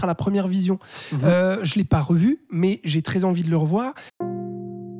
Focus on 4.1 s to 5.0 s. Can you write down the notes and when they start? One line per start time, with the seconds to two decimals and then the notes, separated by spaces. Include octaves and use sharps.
4.20 B2 G3 F4